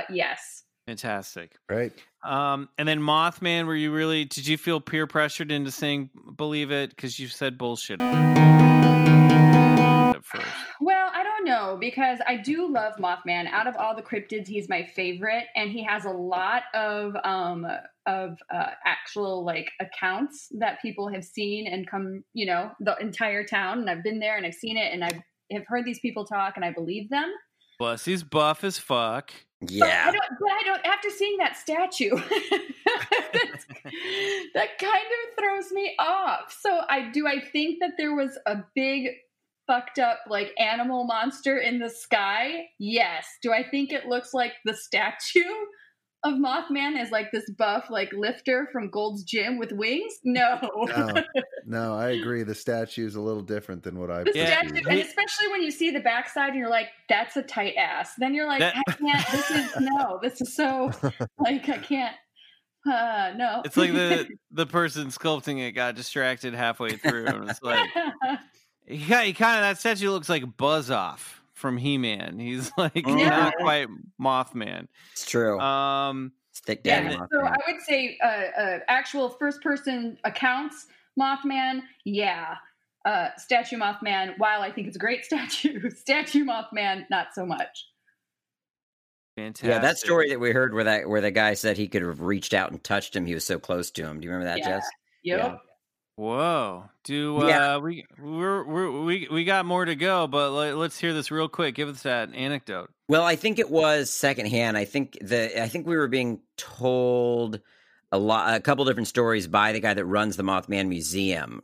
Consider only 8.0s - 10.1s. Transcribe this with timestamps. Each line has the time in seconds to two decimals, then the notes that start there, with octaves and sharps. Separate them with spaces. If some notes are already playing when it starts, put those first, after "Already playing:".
Already playing: B3 D#5 G5
8.12 D#3
8.36 D#3
8.59 B3
8.82 B3
9.06 D#3
9.30 D#3
9.53 B3
9.77 B3